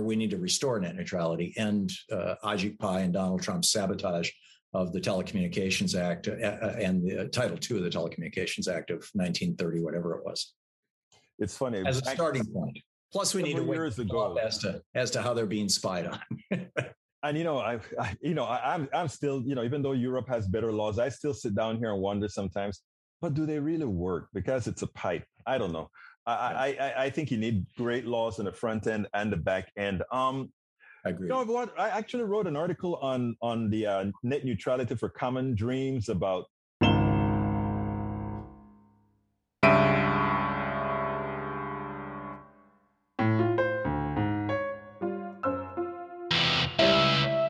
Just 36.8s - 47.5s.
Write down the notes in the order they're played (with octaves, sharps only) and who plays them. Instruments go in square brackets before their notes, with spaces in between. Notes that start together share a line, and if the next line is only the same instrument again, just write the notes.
[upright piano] G#1 C#2 E7 G7
[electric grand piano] C#2 G2 C#3 E5 D7 D#7
[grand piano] A2
F4
C5
D2
G#2
C#5
[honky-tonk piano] G3 F4
F#2 C5 E6
F4
[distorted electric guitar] E2 C3
[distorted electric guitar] C#2 [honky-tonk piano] G3 C#4 E4 [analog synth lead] E5